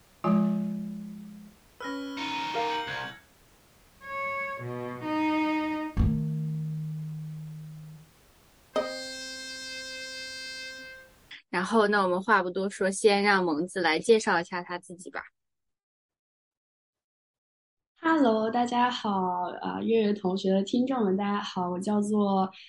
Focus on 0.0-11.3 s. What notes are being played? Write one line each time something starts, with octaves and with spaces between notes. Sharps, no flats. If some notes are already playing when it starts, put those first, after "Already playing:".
F3 G#3 F4 G#5
C#4 B4 E6 F6 A#6
D#4 F4
G4 A#4 F5
G6 C#7 F#7
C2 F#6 G#6
C#5
B2
D#4
D#3 A3
C4 C5 D#5